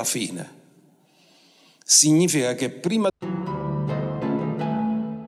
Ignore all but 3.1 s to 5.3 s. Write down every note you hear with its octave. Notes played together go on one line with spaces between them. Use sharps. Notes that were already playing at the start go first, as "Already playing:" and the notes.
D#2 E3 F#3
D2 G3 B5
D2 B2 E3 A4 C5 D#5
A3 C#4 F4 G#4 A4 B4
D#3 G3
D#2 A3 B4 E5 G#5